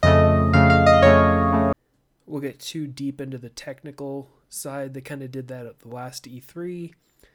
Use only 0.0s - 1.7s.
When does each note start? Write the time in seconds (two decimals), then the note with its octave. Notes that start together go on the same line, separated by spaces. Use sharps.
0.03 F2 C#3 A3 D#5
0.53 F2 C#3 A3 F5
0.70 F5
0.86 D#5
1.02 F2 C#3 A3 C#5
1.53 C#3 A3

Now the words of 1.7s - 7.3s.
we'll get too deep into the technical side. They kind of did that at the last E3,